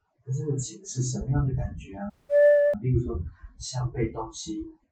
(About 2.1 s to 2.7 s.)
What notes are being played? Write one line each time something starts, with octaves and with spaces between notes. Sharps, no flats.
D5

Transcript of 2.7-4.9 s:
例如说。像被东西